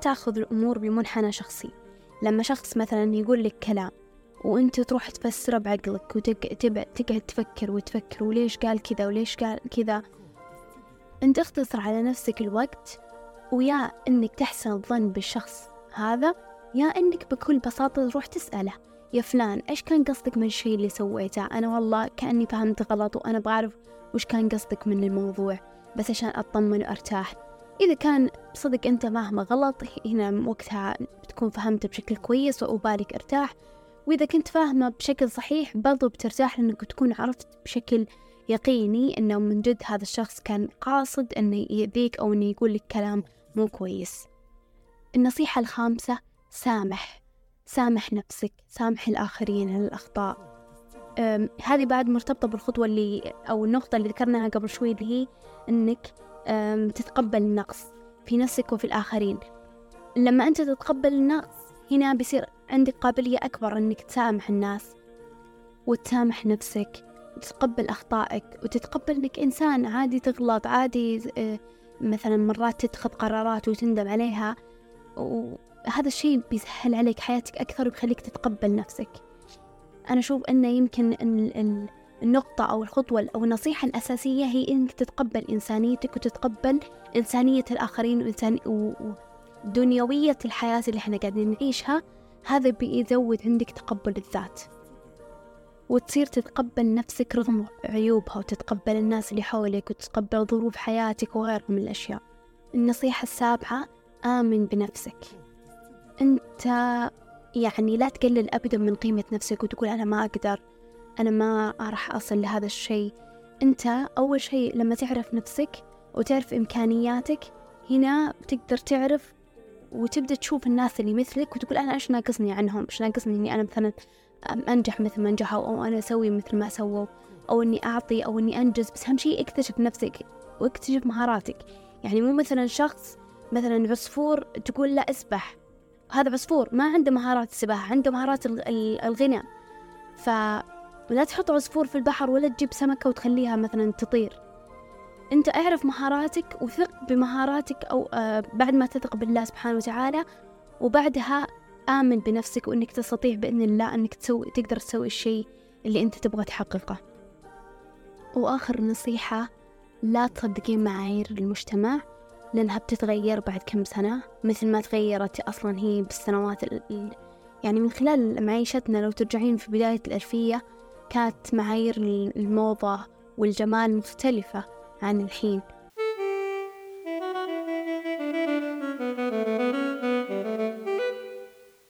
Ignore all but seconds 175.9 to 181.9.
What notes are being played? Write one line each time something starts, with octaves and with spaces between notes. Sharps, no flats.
A4
G4
E4
F#4
F#4
E4
E4
E4
E4
D4
E4
D4
D4
C#4
B3
B3
A3
A3
B3
C#4
B3
G3
A3
A3
G4
B4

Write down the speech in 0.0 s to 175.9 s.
تأخذ الأمور بمنحنى شخصي. لما شخص مثلا يقول لك كلام وأنت تروح تفسره بعقلك وتقعد تفكر وتفكر وليش قال كذا وليش قال كذا؟ أنت اختصر على نفسك الوقت ويا إنك تحسن الظن بالشخص هذا يا إنك بكل بساطة تروح تسأله يا فلان إيش كان قصدك من الشيء اللي سويته؟ أنا والله كأني فهمت غلط وأنا بعرف وش كان قصدك من الموضوع بس عشان أطمن وأرتاح. إذا كان صدق أنت فاهمة غلط هنا وقتها بتكون فهمت بشكل كويس وبالك أرتاح. وإذا كنت فاهمة بشكل صحيح برضو بترتاح لأنك تكون عرفت بشكل يقيني أنه من جد هذا الشخص كان قاصد أنه يأذيك أو أنه يقول لك كلام مو كويس. النصيحة الخامسة سامح. سامح نفسك سامح الآخرين على الأخطاء هذه بعد مرتبطة بالخطوة اللي أو النقطة اللي ذكرناها قبل شوي اللي هي أنك تتقبل النقص في نفسك وفي الآخرين. لما أنت تتقبل النقص هنا بيصير عندك قابلية أكبر أنك تسامح الناس وتسامح نفسك وتتقبل أخطائك وتتقبل أنك إنسان عادي تغلط عادي أه، مثلا مرات تتخذ قرارات وتندم عليها. وهذا الشيء بيسهل عليك حياتك أكثر وبيخليك تتقبل نفسك. أنا أشوف أنه يمكن أن النقطة أو الخطوة أو النصيحة الأساسية هي إنك تتقبل إنسانيتك وتتقبل إنسانية الآخرين وإنسان ودنيوية الحياة اللي إحنا قاعدين نعيشها. هذا بيزود عندك تقبل الذات. وتصير تتقبل نفسك رغم عيوبها وتتقبل الناس اللي حولك وتتقبل ظروف حياتك وغيرها من الأشياء. النصيحة السابعة آمن بنفسك. أنت يعني لا تقلل أبدا من قيمة نفسك وتقول أنا ما أقدر. أنا ما راح أصل لهذا الشيء. أنت أول شيء لما تعرف نفسك وتعرف إمكانياتك هنا بتقدر تعرف وتبدأ تشوف الناس اللي مثلك وتقول أنا إيش ناقصني عنهم؟ إيش ناقصني إني أنا مثلا أنجح مثل ما نجحوا أو أنا أسوي مثل ما سووا أو إني أعطي أو إني أنجز. بس أهم شيء اكتشف نفسك واكتشف مهاراتك. يعني مو مثلا شخص مثلا عصفور تقول لا أسبح. هذا عصفور ما عنده مهارات السباحة عنده مهارات الغناء. ف ولا تحط عصفور في البحر ولا تجيب سمكة وتخليها مثلا تطير. أنت اعرف مهاراتك وثق بمهاراتك أو آه بعد ما تثق بالله سبحانه وتعالى وبعدها آمن بنفسك وإنك تستطيع بإذن الله إنك تسوي تقدر تسوي الشيء اللي أنت تبغى تحققه. وآخر نصيحة لا تصدقين معايير المجتمع لأنها بتتغير بعد كم سنة مثل ما تغيرت أصلا هي بالسنوات يعني من خلال معيشتنا لو ترجعين في بداية الألفية كانت معايير الموضة والجمال مختلفة عن الحين.